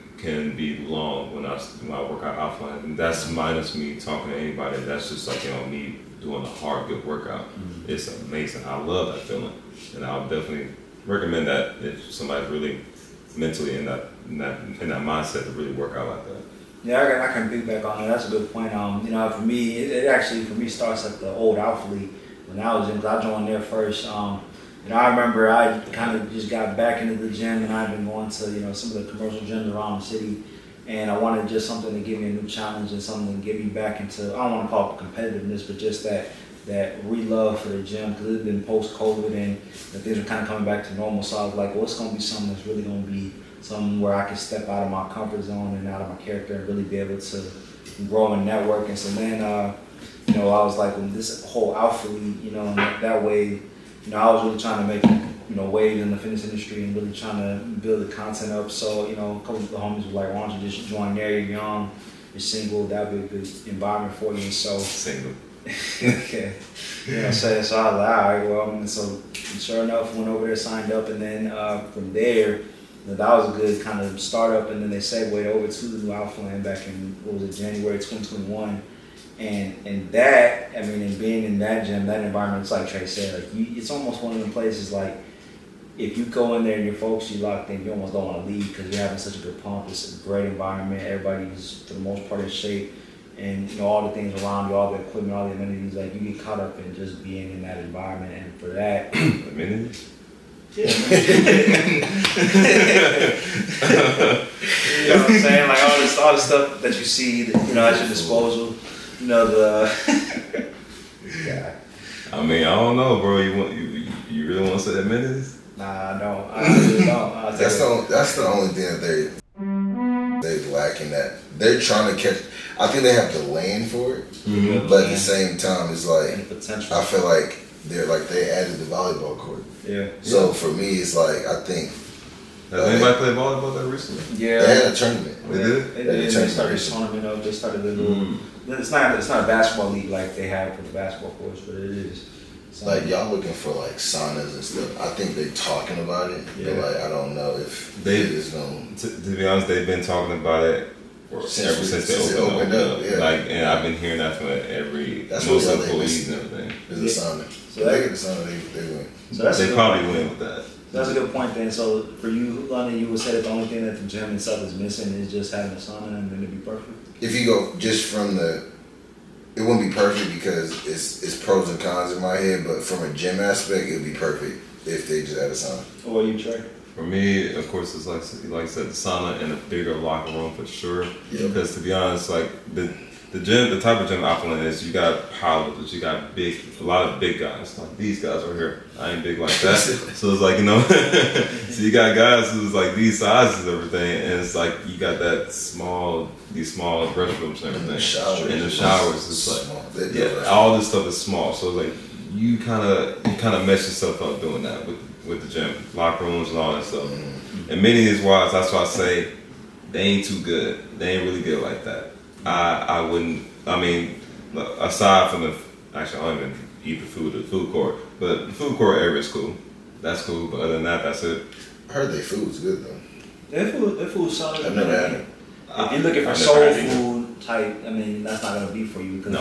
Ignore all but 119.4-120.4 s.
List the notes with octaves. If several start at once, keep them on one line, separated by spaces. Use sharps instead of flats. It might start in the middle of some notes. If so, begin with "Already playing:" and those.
G3
B3